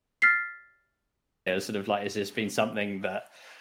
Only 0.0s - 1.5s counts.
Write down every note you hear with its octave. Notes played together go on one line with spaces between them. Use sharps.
F6 A6 B6 C7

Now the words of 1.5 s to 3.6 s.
It's sort of like it's just been something that